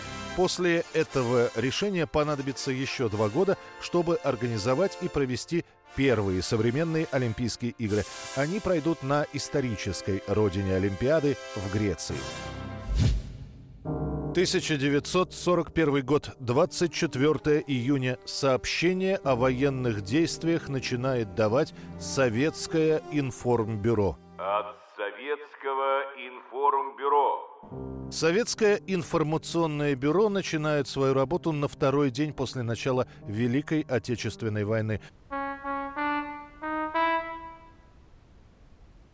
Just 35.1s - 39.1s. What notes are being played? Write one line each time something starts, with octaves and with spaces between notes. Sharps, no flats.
C#4
C#4
D4
D#4
E4